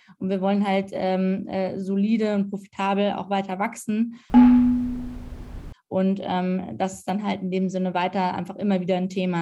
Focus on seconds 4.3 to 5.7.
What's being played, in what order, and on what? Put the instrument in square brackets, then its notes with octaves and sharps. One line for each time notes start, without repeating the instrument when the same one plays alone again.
[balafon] B3